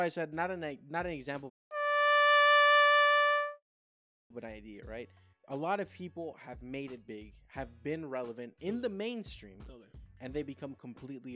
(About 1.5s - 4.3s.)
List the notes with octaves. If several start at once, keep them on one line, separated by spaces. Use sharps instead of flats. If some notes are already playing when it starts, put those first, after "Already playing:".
D5